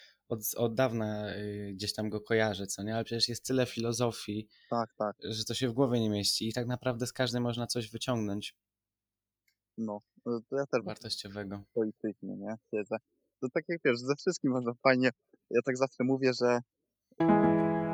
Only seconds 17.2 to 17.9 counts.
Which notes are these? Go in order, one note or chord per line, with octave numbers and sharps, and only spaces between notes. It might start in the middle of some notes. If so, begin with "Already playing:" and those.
Already playing: E3 E4
G#3
E3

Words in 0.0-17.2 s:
od, od dawna y, gdzieś tam go kojarzę, co nie? Ale przecież jest tyle filozofii, Tak, tak. że to się w głowie nie mieści i tak naprawdę z każdej można coś wyciągnąć No, to ja też wartościowego. stoicyzmie, nie? Siedzę. To tak jak wiesz, ze wszystkim można fajnie, ja tak zawsze mówię, że